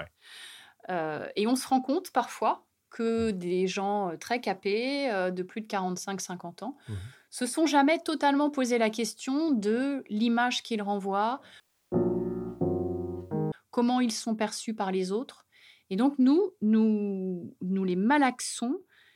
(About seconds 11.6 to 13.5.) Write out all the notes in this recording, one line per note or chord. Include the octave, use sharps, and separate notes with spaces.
A#1 A#2 F#3
F#2 F3 C4 F#4
D#3 G#3